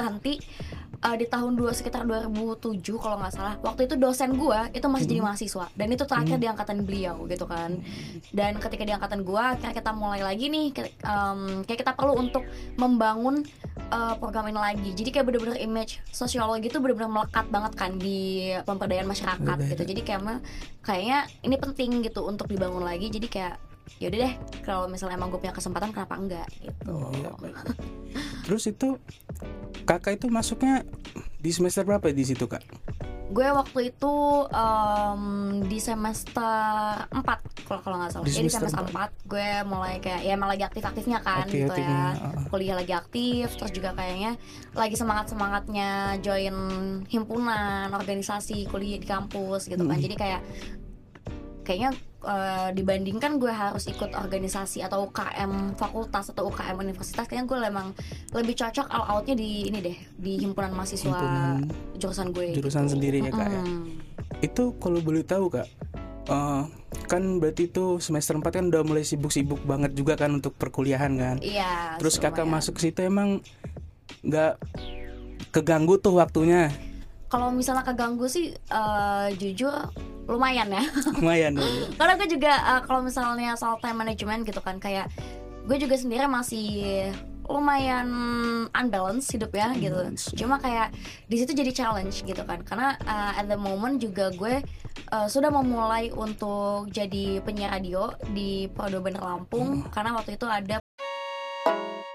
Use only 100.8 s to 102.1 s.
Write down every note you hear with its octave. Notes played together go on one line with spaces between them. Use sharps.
C#5 A#5
F#3 G#3 E4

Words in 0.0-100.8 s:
berhenti uh, di tahun dua sekitar 2007 kalau nggak salah. Waktu itu dosen gue itu masih Hmm. jadi mahasiswa dan itu terakhir di angkatan beliau gitu kan. Dan ketika di angkatan gue akhirnya kita mulai lagi nih um, kayak kita perlu untuk membangun uh, program ini lagi. Jadi kayak bener-bener image sosiologi itu bener-bener melekat banget kan di pemberdayaan masyarakat gitu. Jadi kayak kayaknya ini penting gitu untuk dibangun lagi. Jadi kayak yaudah deh kalau misalnya emang gue punya kesempatan kenapa enggak? Gitu. Oh iya. Terus itu kakak itu masuknya di semester berapa di situ kak? Gue waktu itu em, di semester 4 kalau kalau nggak salah. Di ya di semester semester 4 gue mulai kayak ya emang lagi aktif-aktifnya kan gitu Aktif-aktifnya, ya. Ah. kuliah lagi aktif terus juga kayaknya lagi semangat-semangatnya join himpunan organisasi kuliah di kampus gitu kan. Mm. jadi kayak kayaknya eh, dibandingkan gue harus ikut organisasi atau UKM fakultas atau UKM universitas kayaknya gue memang lebih cocok all outnya di ini deh di himpunan mahasiswa Himpunan jurusan gue jurusan gitu. sendiri ya kak ya? Mm-mm. Itu kalau boleh tahu kak, eh, kan berarti itu semester 4 kan udah mulai sibuk-sibuk banget juga kan untuk perkuliahan kan? Iya. Terus kakak lumayan. masuk situ emang nggak keganggu tuh waktunya? Kalau misalnya keganggu sih eh, jujur lumayan ya. Lumayan dulu. Karena gue juga eh, kalau misalnya soal time management gitu kan kayak gue juga sendiri masih lumayan unbalance hidup ya gitu. Cuma kayak di situ jadi challenge gitu kan. Karena uh, at the moment juga gue uh, sudah memulai untuk jadi penyiar radio di Podo Bener Lampung karena waktu itu ada